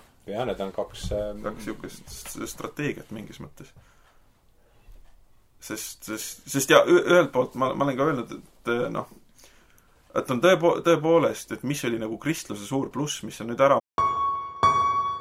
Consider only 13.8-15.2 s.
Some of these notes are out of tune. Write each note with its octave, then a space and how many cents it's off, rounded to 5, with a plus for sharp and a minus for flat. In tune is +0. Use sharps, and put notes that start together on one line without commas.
C#6 +0
C#6 +15